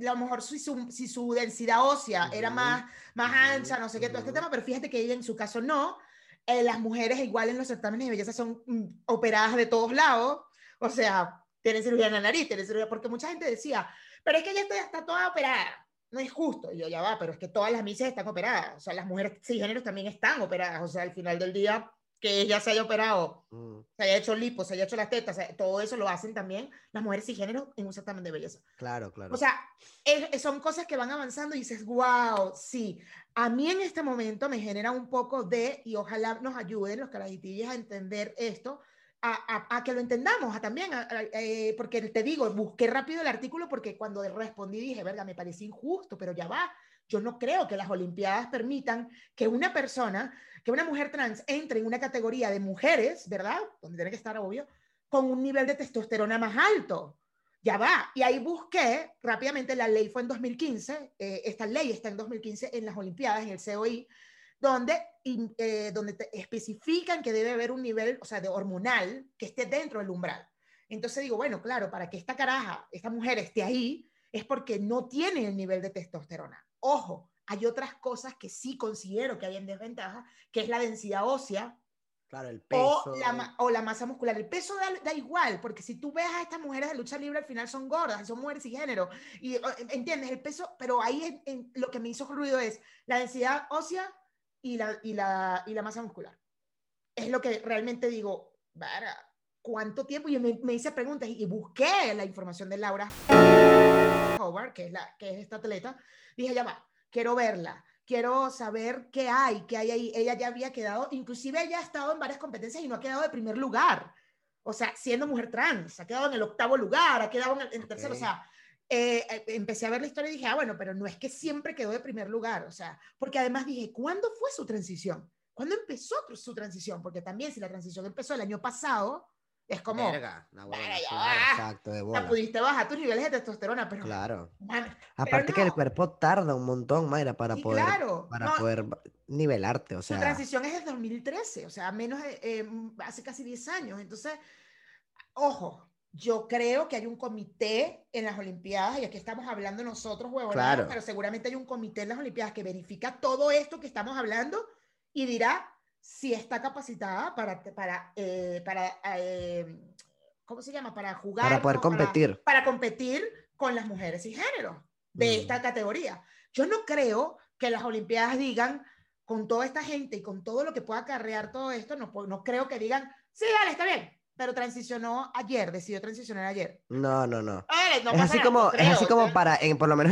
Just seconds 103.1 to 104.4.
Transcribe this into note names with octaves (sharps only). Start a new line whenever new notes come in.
A#1 C#4 F#4 A4 D#5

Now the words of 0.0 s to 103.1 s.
a lo mejor si su, si su densidad ósea era más, más ancha, no sé qué, todo este tema, pero fíjate que ella en su caso no. Eh, las mujeres igual en los certámenes de belleza son mm, operadas de todos lados, o sea, tienen cirugía en la nariz, tienen cirugía, porque mucha gente decía, pero es que ella está, está toda operada. No es justo. Y yo, ya va, pero es que todas las misas están operadas. O sea, las mujeres cisgéneros también están operadas. O sea, al final del día, que ella se haya operado Mm, se haya hecho lipo, se haya hecho las tetas, todo eso lo hacen también las mujeres cisgénero en un certamen de belleza. claro, claro. O sea, es- son cosas que van avanzando y dices, wow, sí. A mí en este momento me genera un poco de, y ojalá nos ayuden los carajitillos a entender esto, a, a- a que lo entendamos a también, eh, porque te digo, busqué rápido el artículo porque cuando respondí dije, verga, me parece injusto, pero ya va. Yo no creo que las Olimpiadas permitan que una persona, que una mujer trans entre en una categoría de mujeres, ¿verdad? Donde tiene que estar obvio, con un nivel de testosterona más alto. Ya va. Y ahí busqué rápidamente, la ley fue en 2015, eh, esta ley está en 2015 en las Olimpiadas, en el COI, donde, eh, donde te especifican que debe haber un nivel, o sea, de hormonal que esté dentro del umbral. Entonces digo, bueno, claro, para que esta caraja, esta mujer esté ahí, es porque no tiene el nivel de testosterona. Ojo, hay otras cosas que sí considero que hay en desventaja, que es la densidad ósea, claro, el peso. o la, o la masa muscular. El peso da, da igual, porque si tú ves a estas mujeres de lucha libre, al final son gordas, son mujeres y género. Y o, entiendes el peso, pero ahí en- en- lo que me hizo ruido es la densidad ósea y la, y la, y la masa muscular. es lo que realmente digo, "Vara, ¿cuánto tiempo? Y me, me hice preguntas y busqué la información de Laura